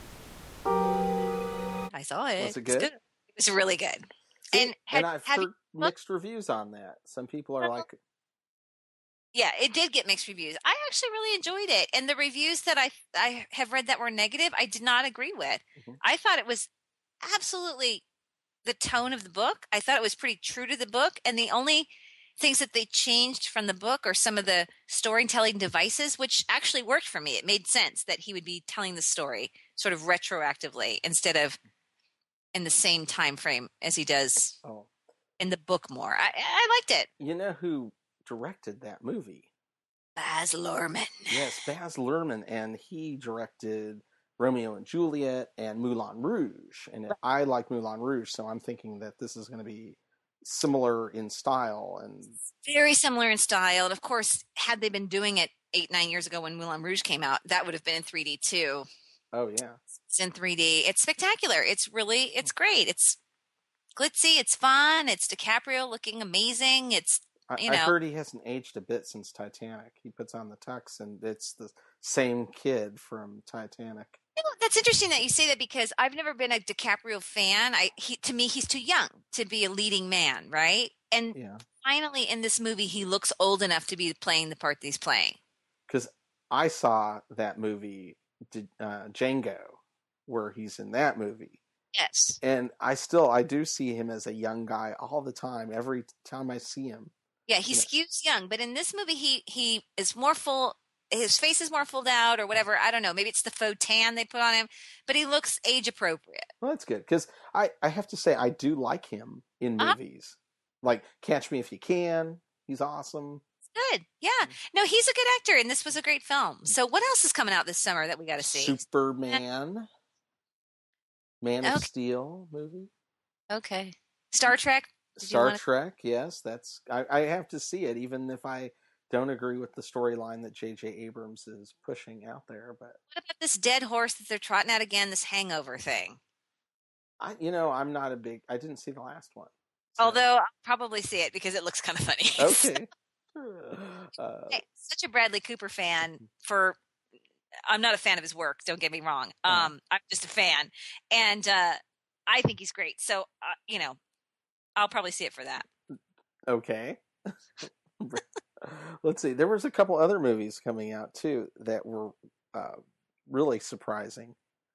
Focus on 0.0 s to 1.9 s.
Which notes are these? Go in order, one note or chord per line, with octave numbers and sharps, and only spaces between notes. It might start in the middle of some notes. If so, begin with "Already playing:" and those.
F#3 G4 A#4 B4 D#6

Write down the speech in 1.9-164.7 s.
I saw it. Was it It's good? It was really good. See, And had- I've have you heard mixed reviews on that. Some people are Well, like, Yeah, it did get mixed reviews. I actually really enjoyed it, and the reviews that I I have read that were negative, I did not agree with. Mhm. I thought it was absolutely the tone of the book. I thought it was pretty true to the book, and the only things that they changed from the book are some of the storytelling devices, which actually worked for me. It made sense that he would be telling the story sort of retroactively instead of in the same time frame as he does oh, in the book. More, I, I liked it. you know who directed that movie? Baz Luhrmann. Yes, Baz Luhrmann, and he directed Romeo and Juliet and Moulin Rouge. And I like Moulin Rouge, so I'm thinking that this is going to be similar in style. And very similar in style. And of course, had they been doing it eight, nine years ago when Moulin Rouge came out, that would have been in 3D too. oh yeah, It's in 3D. It's spectacular. It's really, it's great. It's glitzy. It's fun. It's DiCaprio looking amazing. It's, I, You I know. heard he hasn't aged a bit since Titanic. He puts on the tux, and it's the same kid from Titanic. You know, that's interesting that you say that because I've never been a DiCaprio fan. I, he, to me, he's too young to be a leading man, right? And Yeah, finally in this movie, he looks old enough to be playing the part that he's playing. because I saw that movie, uh, Django, where he's in that movie. Yes. and I still I do see him as a young guy all the time. Every time I see him, Yeah, he Yeah. skews young, but in this movie, he he is more full. His face is more fulled out, or whatever. I don't know. Maybe it's the faux tan they put on him, but he looks age appropriate. well, that's good because I I have to say I do like him in Uh-huh. movies, like Catch Me If You Can. He's awesome. Good. Yeah. No, he's a good actor, and this was a great film. So, what else is coming out this summer that we got to see? Superman, Man of Steel movie, Okay. Star Trek. Did Star wanna- Trek. Yes, that's I, I have to see it, even if I don't agree with the storyline that J.J. Abrams is pushing out there. But What about this dead horse that they're trotting out again? This hangover thing. I, you know, I'm not a big. I didn't see the last one. so- Although I'll probably see it because it looks kind of funny. okay. Uh, Hey, such a Bradley Cooper fan for I'm not a fan of his work, don't get me wrong. Uh-huh. Um I'm just a fan and uh I think he's great. So uh, you know, I'll probably see it for that. okay. Let's see. There was a couple other movies coming out too that were uh, really surprising.